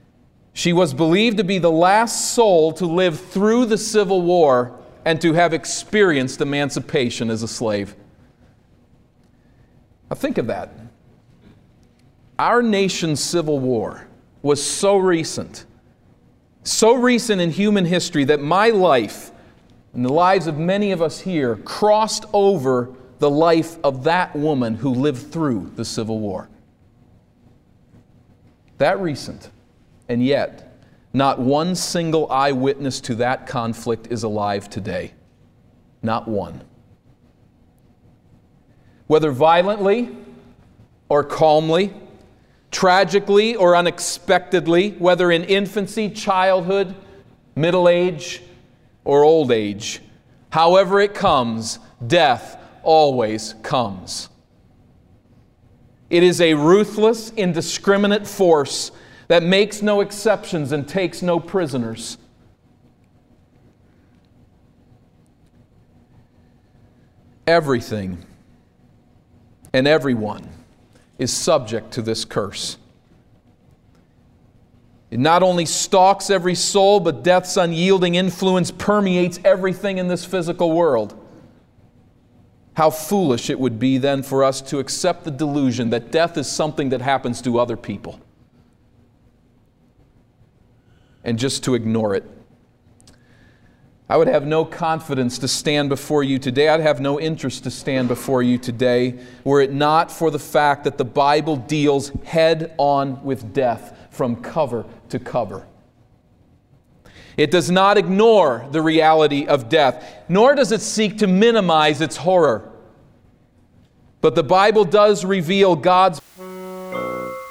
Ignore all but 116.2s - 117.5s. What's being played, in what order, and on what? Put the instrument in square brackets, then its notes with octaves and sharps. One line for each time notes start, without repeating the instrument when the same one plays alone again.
[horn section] F#3
[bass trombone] B1 [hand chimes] C5 E6 [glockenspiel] C#6 D#6 C7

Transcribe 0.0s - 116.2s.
she was believed to be the last soul to live through the Civil War and to have experienced emancipation as a slave. Now, think of that. Our nation's Civil War was so recent, so recent in human history that my life and the lives of many of us here crossed over the life of that woman who lived through the Civil War. That recent. And yet, not one single eyewitness to that conflict is alive today. Not one. Whether violently or calmly, tragically or unexpectedly, whether in infancy, childhood, middle age, or old age, however it comes, death always comes. It is a ruthless, indiscriminate force that makes no exceptions and takes no prisoners. Everything and everyone is subject to this curse. It not only stalks every soul, but death's unyielding influence permeates everything in this physical world. How foolish it would be then for us to accept the delusion that death is something that happens to other people and just to ignore it. I would have no confidence to stand before you today. I'd have no interest to stand before you today were it not for the fact that the Bible deals head on with death from cover to cover. It does not ignore the reality of death, nor does it seek to minimize its horror. But the Bible does reveal God's